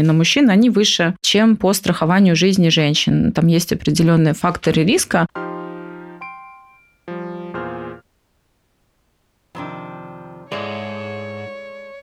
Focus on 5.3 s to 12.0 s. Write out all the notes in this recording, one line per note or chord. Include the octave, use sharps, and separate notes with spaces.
F3 D#4 G4 C6 F6
G5 C6 D7
F3 G3
E2 A#2 F4 G#4 C5 F6
F2 C3 D#3 F3 D4
G#2 G#3 E4 A4 C#5 D5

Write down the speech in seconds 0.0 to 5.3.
на мужчин, они выше выше, чем по страхованию жизни женщин. Там есть определенные факторы риска,